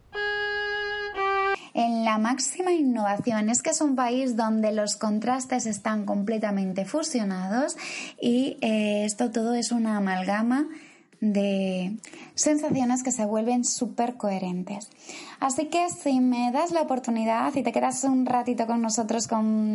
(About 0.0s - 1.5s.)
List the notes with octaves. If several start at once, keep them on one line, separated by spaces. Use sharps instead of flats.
G#4
G4